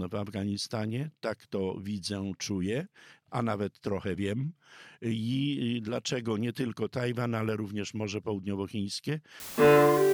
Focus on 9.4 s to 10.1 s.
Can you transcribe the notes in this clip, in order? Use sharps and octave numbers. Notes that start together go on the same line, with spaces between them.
D3 F4
G4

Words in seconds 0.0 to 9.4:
w Afganistanie. Tak to widzę, czuję a nawet trochę wiem. I dlaczego nie tylko Tajwan, ale również Morze Południowochińskie?